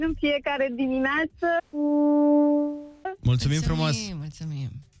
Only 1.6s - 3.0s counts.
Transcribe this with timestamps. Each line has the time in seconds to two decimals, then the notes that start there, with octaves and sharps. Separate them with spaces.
1.75 D4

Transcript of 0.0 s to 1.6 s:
în fiecare dimineață.